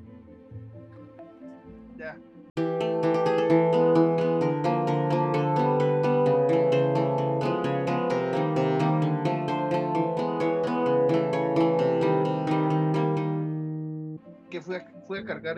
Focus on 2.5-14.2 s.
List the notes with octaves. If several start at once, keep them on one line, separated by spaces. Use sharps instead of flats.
E3 G4
A3
E3 G4
G4
A3 G#4
A4
E3
G#3 B3
E3
G#3 B3
D3 A#4
F3 A#3
D3 A#4
F3 A#3
D3 A4
G3 B3
D3 B4
G3 B3
C#3
E3 A3
C#3 C5
E3 A3
C#3
F3 G#3 B3
C#3 C#5
F3 G#3 B3
C3 A#4
D#3 G3 A#3
C3
D#3 G3 A#3
D3
F3 A3
D3 C5
F3 A3
E3
G#3 B3
E3 C#5
G#3 B3
C#3
E3 A3
C#3 C#5
E3 A3
C3
D#3 G3
C3
D#3 G3
D#3
G3 A#3
D#3